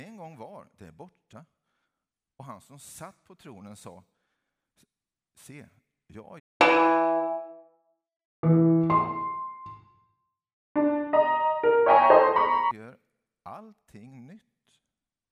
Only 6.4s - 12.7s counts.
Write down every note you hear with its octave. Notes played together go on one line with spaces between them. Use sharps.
E3
E3
C6
D4
D#5 A#5
A#4
C#5 E5 G5 G#5 A#5 C#6
A4 C5 D#5 C6
A#5 B5 C#6